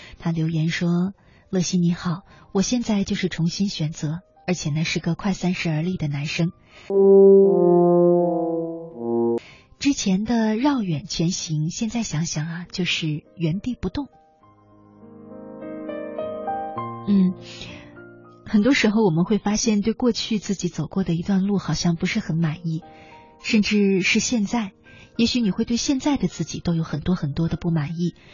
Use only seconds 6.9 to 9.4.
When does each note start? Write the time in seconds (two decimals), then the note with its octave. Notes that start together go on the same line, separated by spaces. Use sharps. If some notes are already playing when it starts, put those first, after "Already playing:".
Already playing: G3
7.43 F3
8.19 E3
8.94 A#2